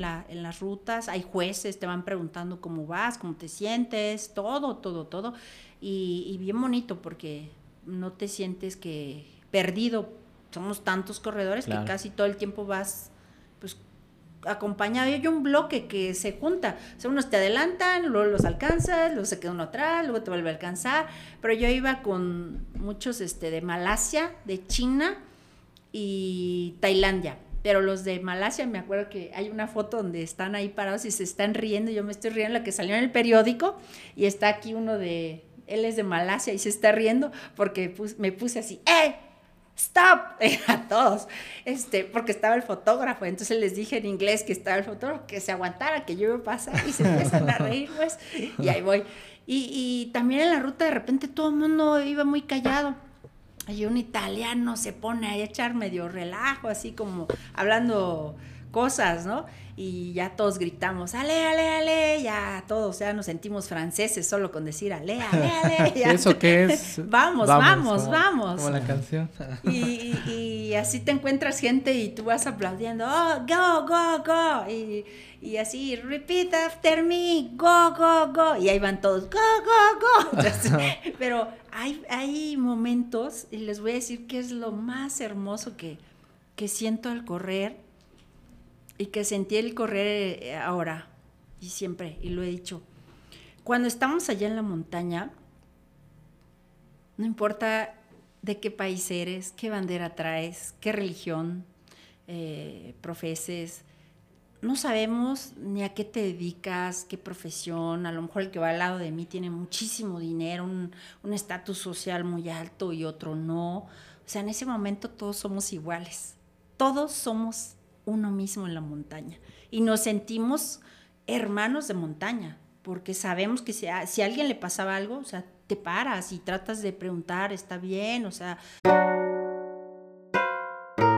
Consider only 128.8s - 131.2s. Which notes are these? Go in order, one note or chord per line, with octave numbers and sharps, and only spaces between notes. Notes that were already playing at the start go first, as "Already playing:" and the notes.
F#3 D4 F#4
B4 C5 F5
A2 A#4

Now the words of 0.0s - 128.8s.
la, en las rutas, hay jueces, te van preguntando cómo vas, cómo te sientes, todo, todo, todo, y, y bien bonito porque no te sientes que perdido. Somos tantos corredores que casi todo el tiempo vas pues acompañado. Hay un bloque que se junta. O sea, unos te adelantan, luego los alcanzas, luego se queda uno atrás, luego te vuelve a alcanzar. Pero yo iba con muchos este, de Malasia, de China y Tailandia. Pero los de Malasia, me acuerdo que hay una foto donde están ahí parados y se están riendo. Yo me estoy riendo, la que salió en el periódico. Y está aquí uno de, él es de Malasia y se está riendo porque me puse así, ¡eh! ¡Stop! a todos, este, porque estaba el fotógrafo, entonces les dije en inglés que estaba el fotógrafo, que se aguantara, que yo iba a pasar y se empiezan a reír, pues, y ahí voy. Y, y también en la ruta de repente todo el mundo iba muy callado. Y un italiano se pone a echar medio relajo, así como hablando cosas, ¿no? Y ya todos gritamos, ale, ale, ale, ya todos ya nos sentimos franceses solo con decir ale, ale, ale. ¿Eso qué es? vamos, vamos, vamos. Como la canción. y, y, así te encuentras gente y tú vas aplaudiendo, oh, go, go, go. Y, y así, repeat after me, go, go, go. Y ahí van todos, go, go, go. pero hay, hay momentos, y les voy a decir que es lo más hermoso que, que siento al correr y que sentí el correr eh, ahora y siempre, y lo he dicho. Cuando estamos allá en la montaña, no importa de qué país eres, qué bandera traes, qué religión eh, profeses, no sabemos ni a qué te dedicas, qué profesión, a lo mejor el que va al lado de mí tiene muchísimo dinero, un estatus social muy alto y otro no. O sea, en ese momento todos somos iguales, todos somos uno mismo en la montaña. Y nos sentimos hermanos de montaña, porque sabemos que si a, alguien le pasaba algo, o sea, te paras y tratas de preguntar, está bien, o sea,